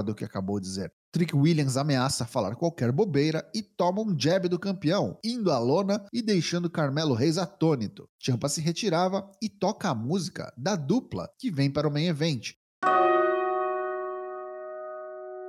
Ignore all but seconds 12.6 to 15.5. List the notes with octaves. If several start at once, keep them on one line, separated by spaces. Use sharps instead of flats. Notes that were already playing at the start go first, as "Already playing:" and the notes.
F#4 D#5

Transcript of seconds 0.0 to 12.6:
do que acabou de dizer. Trick Williams ameaça falar qualquer bobeira e toma um jab do campeão, indo à lona e deixando Carmelo Reis atônito. Champa se retirava e toca a música da dupla que vem para o main event,